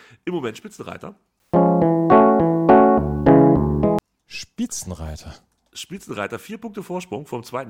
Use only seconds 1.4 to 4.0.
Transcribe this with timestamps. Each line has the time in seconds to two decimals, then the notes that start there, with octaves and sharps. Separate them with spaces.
1.54 F3 G#3 C#4
1.82 E3
2.10 A3 C#4 F#4
2.40 E3
2.69 A3 C#4 F#4
2.97 D2
3.26 C#3 E3 G#3 C#4
3.56 D2
3.83 E3 G#3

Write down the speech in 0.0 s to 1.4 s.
Im Moment Spitzenreiter.